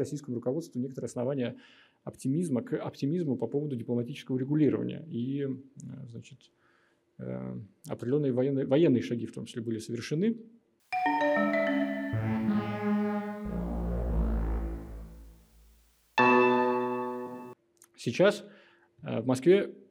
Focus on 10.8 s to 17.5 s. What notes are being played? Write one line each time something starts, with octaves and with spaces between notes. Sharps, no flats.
F#5
D4
D5
G#3
E5
C#4
A2
G#3
A#1
A1
B2 A5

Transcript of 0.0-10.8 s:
российскому руководству некоторые основания оптимизма, к оптимизму по поводу дипломатического регулирования. И э, значит, э, определенные военные, военные шаги в том числе были совершены.